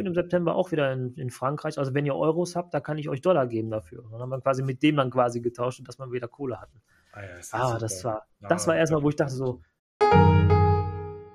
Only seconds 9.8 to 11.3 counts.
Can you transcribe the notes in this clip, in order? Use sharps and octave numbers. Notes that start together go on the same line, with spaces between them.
G#4
G#1 F#2 D#3 A#4
G#4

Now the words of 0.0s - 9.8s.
bin im September auch wieder in, in Frankreich. Also wenn ihr Euros habt, da kann ich euch Dollar geben dafür. Und dann haben wir quasi mit dem dann quasi getauscht, dass wir wieder Kohle hatten. Ah, ja, ist ja Ah, super. das war, das war erstmal, wo ich dachte so,